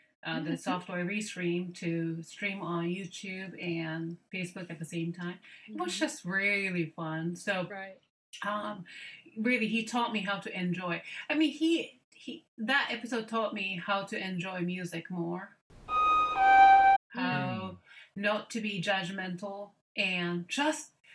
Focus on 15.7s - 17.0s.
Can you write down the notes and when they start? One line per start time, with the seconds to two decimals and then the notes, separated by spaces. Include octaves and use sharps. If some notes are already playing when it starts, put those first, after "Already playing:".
15.90 D#6
16.38 G5